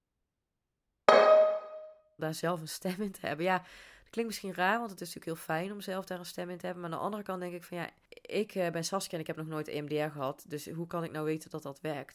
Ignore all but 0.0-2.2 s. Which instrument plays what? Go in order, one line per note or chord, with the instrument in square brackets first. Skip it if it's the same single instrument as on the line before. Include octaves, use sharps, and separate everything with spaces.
[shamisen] D#5